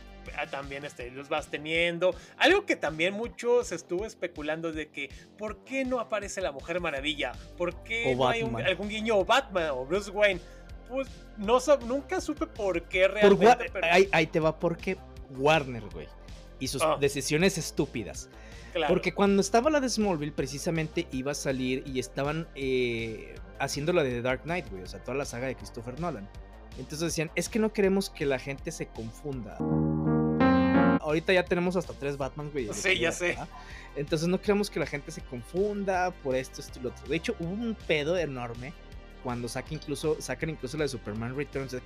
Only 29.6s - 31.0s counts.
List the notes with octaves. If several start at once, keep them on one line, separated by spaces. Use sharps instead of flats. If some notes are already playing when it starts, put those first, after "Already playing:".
Already playing: D#2 D#3 A#3 C#4
D#2
D#3 A#3
F#2 C4
F3 A#3 C#4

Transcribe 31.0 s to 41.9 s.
Ahorita ya tenemos hasta tres Batman, güey. Sí, ya sé. Entonces no queremos que la gente se confunda por esto, esto y lo otro. De hecho, hubo un pedo enorme cuando sacan incluso, sacan incluso la de Superman Returns.